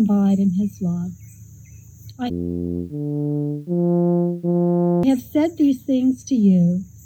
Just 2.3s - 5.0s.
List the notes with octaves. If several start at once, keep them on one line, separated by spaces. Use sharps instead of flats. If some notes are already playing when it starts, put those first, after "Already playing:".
Already playing: F2
D3
F3
F3